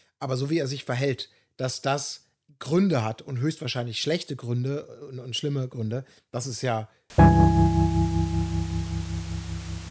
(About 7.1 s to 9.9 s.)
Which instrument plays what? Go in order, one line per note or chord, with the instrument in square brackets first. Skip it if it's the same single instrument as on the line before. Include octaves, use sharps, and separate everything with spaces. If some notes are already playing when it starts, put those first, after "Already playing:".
[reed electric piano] C#2 G2 E3 E4 G#5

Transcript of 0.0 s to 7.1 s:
Aber so wie er sich verhält, dass das Gründe hat und höchstwahrscheinlich schlechte Gründe und, und schlimme Gründe, das ist ja,